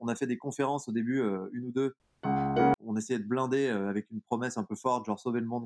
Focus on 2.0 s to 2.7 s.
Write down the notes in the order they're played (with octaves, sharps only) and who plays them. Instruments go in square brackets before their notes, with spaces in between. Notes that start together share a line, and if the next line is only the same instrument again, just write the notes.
[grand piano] C#2 F#5
C#3 A#3 F#5